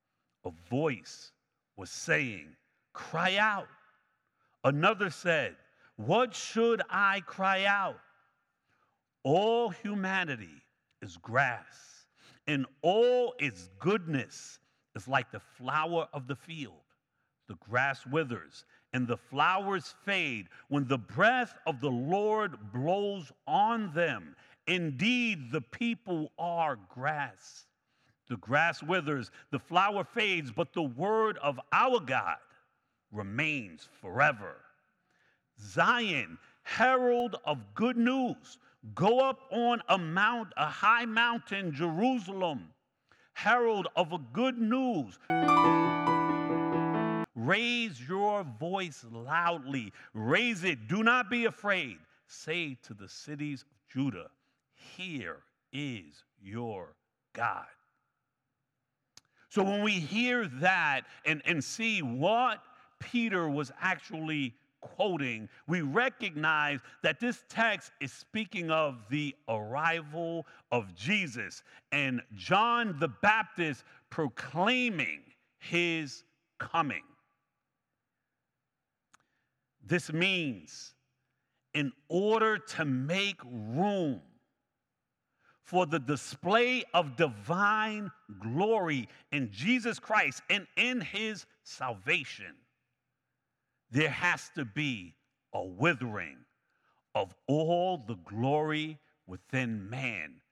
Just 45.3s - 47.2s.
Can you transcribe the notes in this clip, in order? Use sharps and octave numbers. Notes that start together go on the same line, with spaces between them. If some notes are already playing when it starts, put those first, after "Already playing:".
Already playing: E3 F#5
D4
D6
B5
E3 A5
E3
E3 B5
D4
E3
E3
A3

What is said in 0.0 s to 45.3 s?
A voice was saying, Cry out. Another said, What should I cry out? All humanity is grass, and all its goodness is like the flower of the field. The grass withers and the flowers fade when the breath of the Lord blows on them. Indeed, the people are grass. The grass withers, the flower fades, but the word of our God remains forever. Zion, herald of good news, go up on a mount, a high mountain, Jerusalem herald of a good news.